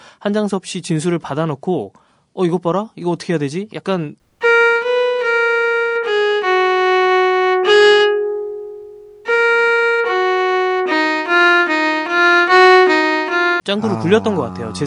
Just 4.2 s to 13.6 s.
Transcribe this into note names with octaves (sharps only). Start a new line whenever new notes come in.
A#4
B4
A#4
G#4
F#4
G#4
A#4
F#4
D#4
F4
D#4
F4
F#4
D#4
F4